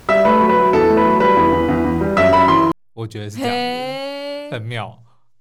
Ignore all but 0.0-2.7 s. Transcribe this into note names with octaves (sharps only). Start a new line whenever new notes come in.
G3 E5
A3 B4
F#3
B4
F#3
E2 A4
A3
B4
F#3
G3 B4
E2
E2
E2
E2
G3
F#2 E5
F#2 B5
E3 C6